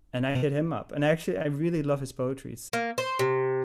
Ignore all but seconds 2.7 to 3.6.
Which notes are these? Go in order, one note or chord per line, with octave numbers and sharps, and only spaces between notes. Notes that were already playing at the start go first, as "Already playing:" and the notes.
A#3
C5
C3